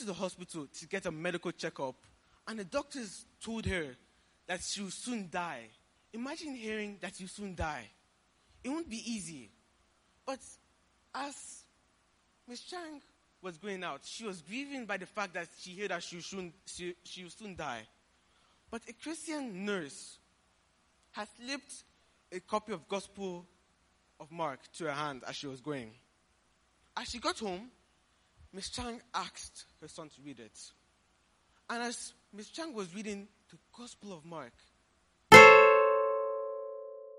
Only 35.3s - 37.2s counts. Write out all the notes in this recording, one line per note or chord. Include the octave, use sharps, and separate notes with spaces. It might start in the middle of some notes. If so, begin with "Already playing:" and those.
A4 C5 C#5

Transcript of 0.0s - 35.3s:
to the hospital to get a medical checkup, and the doctors told her that she will soon die. Imagine hearing that you soon die. It won't be easy. But as Miss Chang was going out, she was grieving by the fact that she heard that she, soon, she, she soon die. But a Christian nurse had slipped a copy of Gospel of Mark to her hand as she was going. As she got home, Miss Chang asked her son to read it. And as Miss Chang was reading the Gospel of Mark,